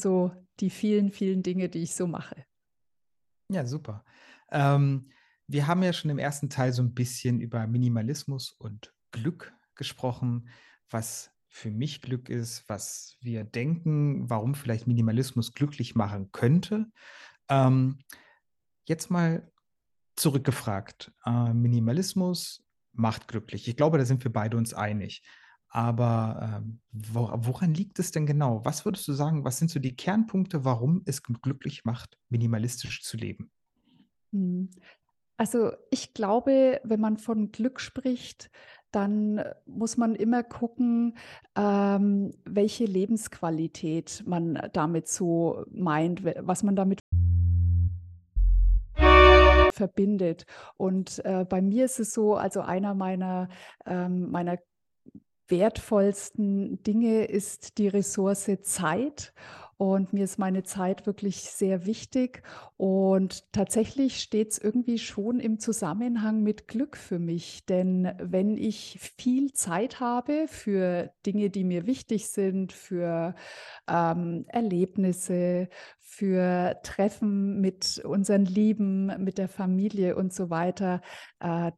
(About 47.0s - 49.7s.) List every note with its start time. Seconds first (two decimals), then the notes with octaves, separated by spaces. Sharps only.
47.12 F2
48.36 F1
48.99 C2 D#4 F#4 D5